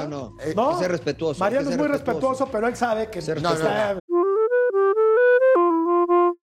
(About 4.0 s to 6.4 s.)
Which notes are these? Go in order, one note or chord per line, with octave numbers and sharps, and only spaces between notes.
F4
G4
A4
B4
G4
A4
B4
C5
F4
E4
F4
F4